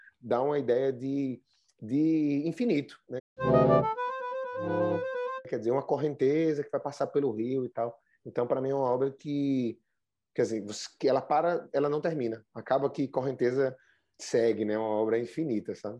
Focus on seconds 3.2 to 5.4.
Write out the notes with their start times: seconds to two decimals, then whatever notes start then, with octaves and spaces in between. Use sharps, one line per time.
3.39 D2 C3 E3 C5
3.53 D#5
3.69 D5
3.82 A4
3.97 B4
4.08 C5
4.20 B4
4.32 C5
4.44 B4
4.55 G#2 F3 C5
4.67 B4
4.79 C5
4.90 B4
5.02 C5
5.14 B4
5.26 C5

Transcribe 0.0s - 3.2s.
Dá uma ideia de, de infinito, né?